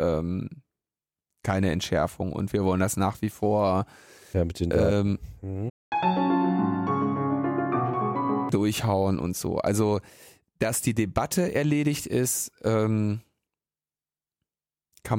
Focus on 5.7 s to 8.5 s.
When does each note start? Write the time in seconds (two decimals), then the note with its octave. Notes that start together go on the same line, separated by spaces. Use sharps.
5.92 G#5
6.02 F#3 A5
6.16 C#4
6.30 F4
6.44 F#3
6.58 G#2
6.73 G#2
6.87 C#3 C#6
7.01 G#3
7.16 C#3
7.30 D4
7.44 F4
7.58 F4
7.72 B2 D6
7.87 B2
7.93 C#6
8.01 G#3
8.15 C#4 B5
8.29 G#3